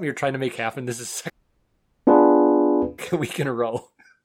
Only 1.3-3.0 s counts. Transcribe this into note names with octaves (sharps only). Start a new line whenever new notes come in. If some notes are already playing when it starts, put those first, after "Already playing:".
B3 D4 F4 G#4 B4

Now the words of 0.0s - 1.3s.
you're trying to make happen this is the